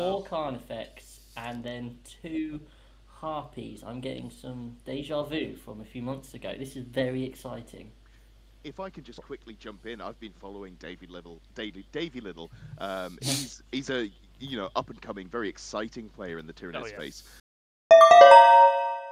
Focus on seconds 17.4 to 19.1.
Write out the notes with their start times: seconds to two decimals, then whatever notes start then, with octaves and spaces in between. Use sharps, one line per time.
17.91 E5
18.01 D6
18.11 F5
18.21 C#5
18.31 A#5